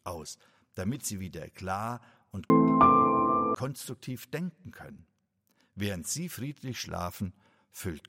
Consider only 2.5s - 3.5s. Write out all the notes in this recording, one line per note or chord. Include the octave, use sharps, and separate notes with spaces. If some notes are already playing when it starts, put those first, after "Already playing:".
Already playing: E3 A3 C4 C6
D6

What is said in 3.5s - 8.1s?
konstruktiv denken können. Während Sie friedlich schlafen, füllt